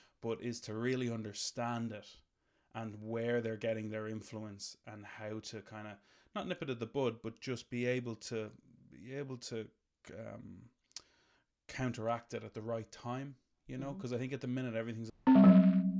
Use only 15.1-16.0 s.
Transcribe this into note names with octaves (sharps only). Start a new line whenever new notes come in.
C4
G3
F#3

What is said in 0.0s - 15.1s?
but is to really understand it and where they're getting their influence and how to kind of not nip it at the bud but just be able to be able to um, counteract it at the right time you know because i think at the minute everything's